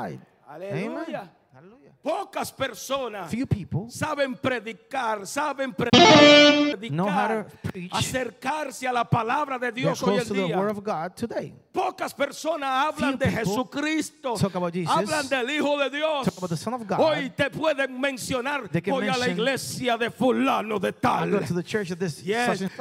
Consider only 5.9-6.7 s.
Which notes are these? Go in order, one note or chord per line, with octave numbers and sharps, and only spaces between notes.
B3
F4
A4
D#4
D4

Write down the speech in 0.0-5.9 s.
Aleluya. Pocas personas Few people saben predicar, saben